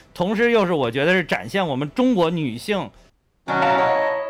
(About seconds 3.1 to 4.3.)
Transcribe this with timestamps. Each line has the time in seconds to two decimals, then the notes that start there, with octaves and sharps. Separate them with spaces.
3.48 D#3 F#3 C#4 D4 F#4
3.62 E4 F5 A5 A#5
3.78 C#5 D#5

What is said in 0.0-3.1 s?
同时又是我觉得是展现我们中国女性